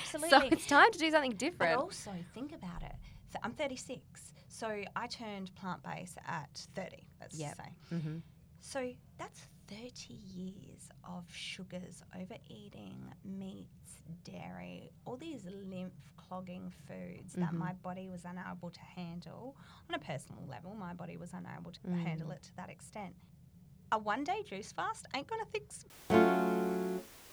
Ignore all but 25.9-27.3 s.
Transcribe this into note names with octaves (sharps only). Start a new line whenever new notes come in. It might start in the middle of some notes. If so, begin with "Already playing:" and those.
F#3 A3 C#4 F4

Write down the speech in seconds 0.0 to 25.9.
absolutely. so it's time to do something But different. also think about it. I'm 36, so I turned plant based at 30. Let's Yep. say. hmm So that's 30 years of sugars, overeating, meats, dairy, all these lymph clogging foods that my body was unable to handle. On a personal level, my body was unable to handle it to that extent. A one day juice fast ain't going to fix,